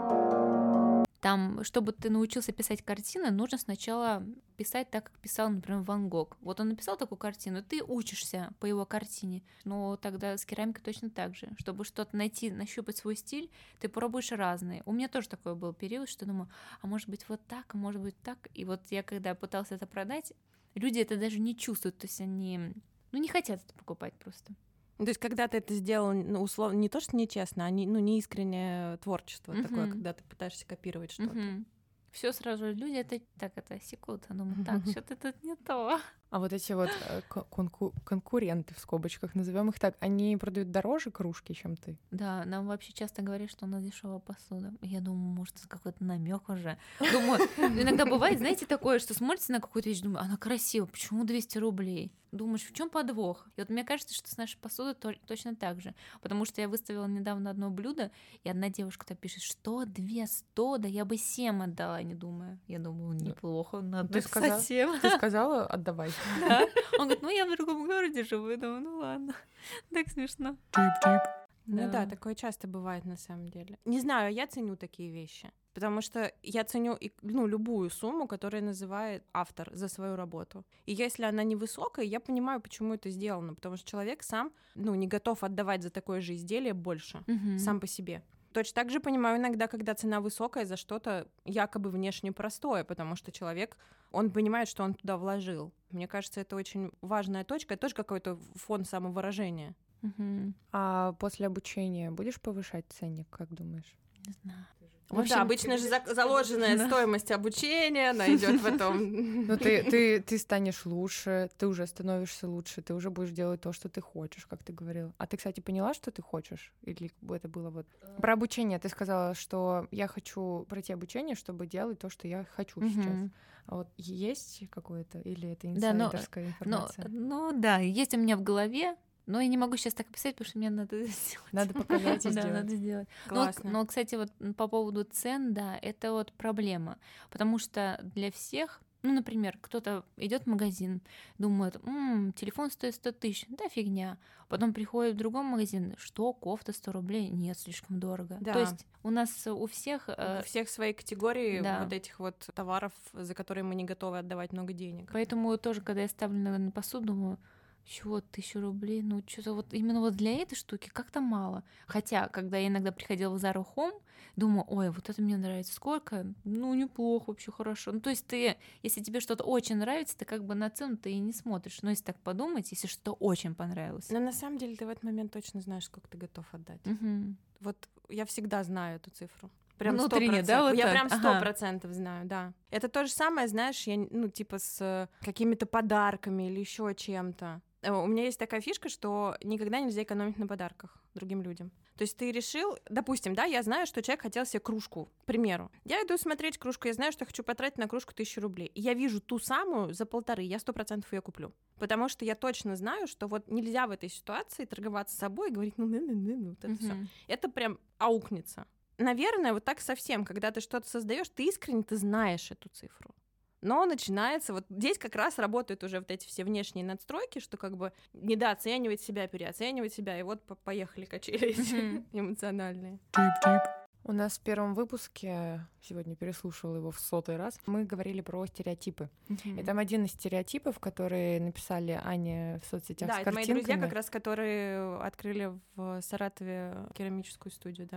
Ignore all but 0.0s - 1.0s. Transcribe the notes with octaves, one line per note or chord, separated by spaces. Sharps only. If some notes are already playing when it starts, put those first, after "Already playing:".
Already playing: F#3 A#3 C4
A#2 G#3
A#2
F#3
F#3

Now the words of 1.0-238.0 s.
там, чтобы ты научился писать картины, нужно сначала писать так, как писал, например, Ван Гог. Вот он написал такую картину, ты учишься по его картине. Но тогда с керамикой точно так же. Чтобы что-то найти, нащупать свой стиль, ты пробуешь разные. У меня тоже такой был период, что думаю, а может быть вот так, а может быть так. И вот я когда пыталась это продать, люди это даже не чувствуют, то есть они ну, не хотят это покупать просто. Ну, То есть, когда ты это сделал, ну, условно, не то, что нечестно, а не, ну, неискреннее творчество такое, Мгм. когда ты пытаешься копировать что-то. Все сразу люди это так это секут. Я думаю, так, что-то тут не то. А вот эти вот э, ко- конку- конкуренты в скобочках, назовем их так, они продают дороже кружки, чем ты. Да, нам вообще часто говорят, что у нас дешевая посуда. Я думаю, может, это какой-то намек уже. Думаю, иногда бывает, знаете, такое, что смотрите на какую-то вещь, думаю, она красивая, почему 200 рублей? Думаешь, в чем подвох? И вот мне кажется, что с нашей посудой то- точно так же. Потому что я выставила недавно одно блюдо, и одна девушка-то пишет, что 200, да я бы 7 отдала, не думаю. Я думаю, неплохо, надо Ты сказала-. Ты сказала, отдавай. Да. Он говорит, ну я в другом городе живу. Я думаю, ну ладно. Так смешно. Ну да, такое часто бывает на самом деле. Не знаю, я ценю такие вещи. Потому что я ценю и, ну, любую сумму, которую называет автор за свою работу. И если она невысокая, я понимаю, почему это сделано. Потому что человек сам ну, не готов отдавать за такое же изделие больше, Мгм. сам по себе. Точно так же понимаю иногда, когда цена высокая за что-то якобы внешне простое, потому что человек, он понимает, что он туда вложил. Мне кажется, это очень важная точка, это тоже какой-то фон самовыражения. Мгм. А после обучения будешь повышать ценник, как думаешь? Не знаю. Ну да, обычно же за- заложенная Да. стоимость обучения, она идет в этом. Ну, ты, ты, ты станешь лучше, ты уже становишься лучше, ты уже будешь делать то, что ты хочешь, как ты говорила. А ты, кстати, поняла, что ты хочешь? Или это было вот... Про обучение ты сказала, что я хочу пройти обучение, чтобы делать то, что я хочу сейчас. Мгм. А вот есть какое-то, или это Да, но- инсайдерская Ну, информация? ну да, есть у меня в голове, но я не могу сейчас так описать, потому что мне надо это сделать. Надо показать и Да, сделать. надо сделать. Классно. Но, кстати, вот по поводу цен, да, это вот проблема. Потому что для всех, ну, например, кто-то идет в магазин, думает, «М, телефон стоит 100 тысяч, да фигня. Потом приходит в другой магазин, что, кофта 100 рублей? Нет, слишком дорого. Да. То есть у нас у всех... э, У всех свои категории да. вот этих вот товаров, за которые мы не готовы отдавать много денег. Поэтому тоже, когда я ставлю на посуду, думаю, чего, тысячу рублей, ну что-то вот именно вот для этой штуки как-то мало. Хотя, когда я иногда приходила в Zara Home, думаю, ой, вот это мне нравится, сколько? Ну, неплохо, вообще хорошо. Ну, то есть ты, если тебе что-то очень нравится, ты как бы на цену ты и не смотришь. Но если так подумать, если что-то очень понравилось. Но на самом деле ты в этот момент точно знаешь, сколько ты готов отдать. Мгм. Вот я всегда знаю эту цифру. Прям Внутренне, 100%. да, вот Я так? прям сто Ага. процентов знаю, да. Это то же самое, знаешь, я, ну, типа с э, какими-то подарками или еще чем-то. Э, У меня есть такая фишка, что никогда нельзя экономить на подарках другим людям. То есть ты решил, допустим, да, я знаю, что человек хотел себе кружку, к примеру. Я иду смотреть кружку, я знаю, что я хочу потратить на кружку тысячу рублей. И я вижу ту самую за полторы, я сто процентов ее куплю. Потому что я точно знаю, что вот нельзя в этой ситуации торговаться собой и говорить, ну, ну, ну, ну, ну, вот это все это прям аукнется. Наверное, вот так совсем, когда ты что-то создаешь, ты искренне ты знаешь эту цифру. Но начинается, вот здесь как раз работают уже вот эти все внешние надстройки, что как бы недооценивать себя, переоценивать себя, и вот по- поехали качели эти эмоциональные. У нас в первом выпуске, сегодня переслушала его в сотый раз, мы говорили про стереотипы. И там один из стереотипов, которые написали Аня в соцсетях Да, с это мои картинками. друзья, как раз которые открыли в Саратове керамическую студию, да.